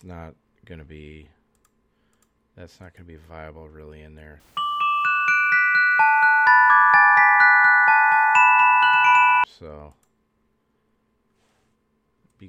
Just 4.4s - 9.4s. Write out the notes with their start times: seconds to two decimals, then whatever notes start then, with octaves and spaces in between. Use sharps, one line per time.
4.57 D6 F#7
4.80 D6 E7
5.05 F#6 E7
5.28 F#6 D7
5.52 F#6 B6
5.75 F#6
5.99 A5
6.23 F#6
6.47 B5 A6
6.70 D6 G#6
6.94 G#5 A6
7.17 G#5 B6
7.40 F#6 B6
7.64 F#6
7.88 A5
8.12 A5
8.35 B5 E7
8.59 B5 E7
8.82 F#6 F#7
8.93 E7
9.04 B5 D7
9.15 E7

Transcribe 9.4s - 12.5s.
So be